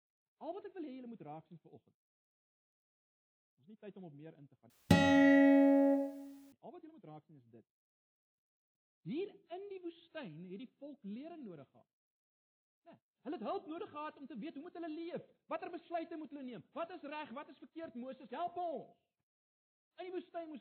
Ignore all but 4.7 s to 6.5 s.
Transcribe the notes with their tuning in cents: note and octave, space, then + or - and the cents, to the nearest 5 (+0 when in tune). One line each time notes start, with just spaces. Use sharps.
C#4 +0 D#5 +45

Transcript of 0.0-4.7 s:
Al wat ek wil hê julle moet raak sien vanoggend. Ons het nie tyd om op meer in te gaan